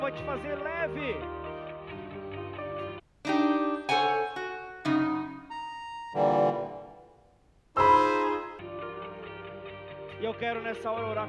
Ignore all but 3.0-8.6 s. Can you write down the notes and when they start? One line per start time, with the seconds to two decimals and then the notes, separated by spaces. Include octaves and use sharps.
3.25 D4 D#4 G4
3.89 A4 C5 C#5 F#5 G#5
4.36 F#4
4.85 F#2 C#3 D#4
5.50 A#5
6.14 A#2 D3 E3 G3
7.77 D#4 F4 G#4 C5 B5 E6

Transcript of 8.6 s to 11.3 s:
E eu quero nessa hora orar